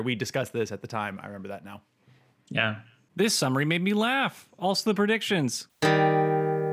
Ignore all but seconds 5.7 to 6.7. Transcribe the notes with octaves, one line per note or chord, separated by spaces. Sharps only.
D#3 G3